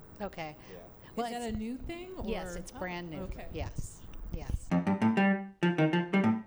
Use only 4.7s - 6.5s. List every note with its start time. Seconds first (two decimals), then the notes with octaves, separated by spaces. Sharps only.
4.71 F2
4.87 G2
5.02 A2
5.17 G3
5.63 F3
5.78 D#3
5.93 F3
6.14 G3
6.24 A2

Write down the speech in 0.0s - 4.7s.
Okay. yeah. Well, is that a new thing? Or? Yes, it's Oh, brand new. Okay. Yes, yes.